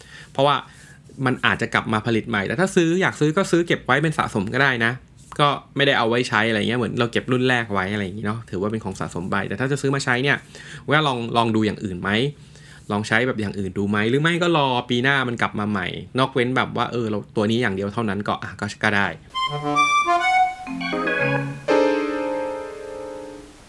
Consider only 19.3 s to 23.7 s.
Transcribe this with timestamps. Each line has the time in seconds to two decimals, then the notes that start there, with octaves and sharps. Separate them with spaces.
19.35 C6
19.49 D3
19.61 D3
19.75 D6
20.07 F4
20.20 F#5
20.67 F3 A3 C4
20.81 F5 G5 C#6 F#6
20.93 C4 D#4 G#4
21.07 G#4 B4 C#5 D#5 G#5
21.19 C#3 A3 C#4
21.68 D4 D#4 G#4 A4 C5 D5